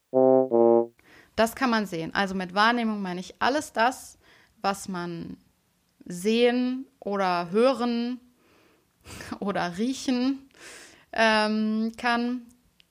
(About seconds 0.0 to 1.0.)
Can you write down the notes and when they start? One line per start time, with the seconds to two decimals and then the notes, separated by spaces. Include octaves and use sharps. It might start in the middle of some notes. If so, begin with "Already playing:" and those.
0.14 C3
0.52 A#2